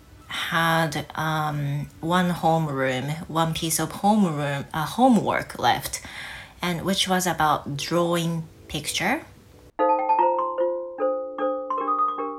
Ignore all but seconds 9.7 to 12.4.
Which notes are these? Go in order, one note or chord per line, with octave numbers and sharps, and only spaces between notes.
D#4 A4 C5 F5
A5
G5
A5
F4 C5 A#5
C6
F4 C5
D4 A4 C5
D4 A4 C5 D6
C6
D4 G4 A#4 D6
D#6
D#6
D6
D4 G4 A#4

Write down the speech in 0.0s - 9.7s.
had um, one homeroom, one piece of homeroom, uh, homework left, and which was about drawing picture